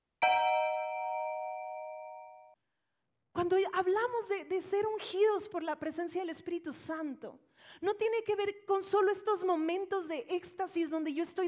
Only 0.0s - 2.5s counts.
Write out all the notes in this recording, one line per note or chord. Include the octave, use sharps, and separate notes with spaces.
D#5 F#5 A#5 D7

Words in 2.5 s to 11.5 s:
Cuando hablamos de, ser ungidos por la presencia del Espíritu Santo, no tiene que ver con solo estos momentos de éxtasis donde yo estoy